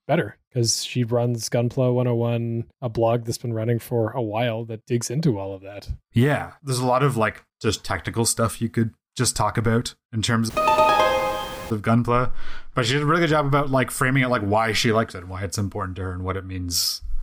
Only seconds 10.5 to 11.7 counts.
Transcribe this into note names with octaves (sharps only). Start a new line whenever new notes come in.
D#5
A5
D#5
G#5
C5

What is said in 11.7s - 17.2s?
of Gunpla, but she did a really good job about like framing it like why she likes it and why it's important to her and what it means,